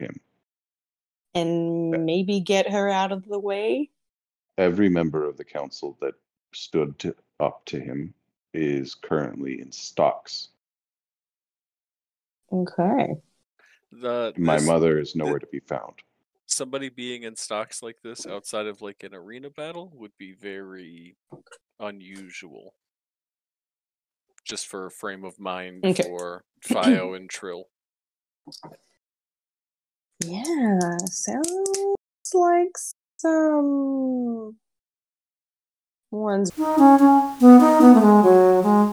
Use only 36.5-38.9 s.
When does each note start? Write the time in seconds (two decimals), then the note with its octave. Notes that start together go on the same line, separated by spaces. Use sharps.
36.58 D#4
36.79 C#4
36.99 C#4
37.41 B3
37.60 D#4
37.81 B3
37.95 A3
38.02 G#3
38.23 F#3
38.63 G#3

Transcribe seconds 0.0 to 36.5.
him. and maybe get her out of the way. Every member of the council that stood to, up to him is currently in stocks. Okay. The My this- mother is nowhere to be found. somebody being in stocks like this outside of like an arena battle would be very unusual. Just for a frame of mind Okay. for Fio and Trill. Yeah, sounds like some one's